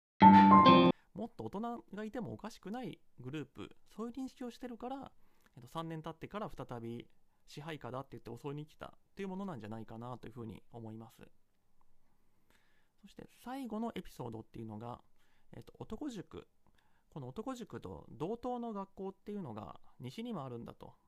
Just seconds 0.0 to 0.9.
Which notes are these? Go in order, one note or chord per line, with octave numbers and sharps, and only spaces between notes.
G2 A5
C6
F3 C4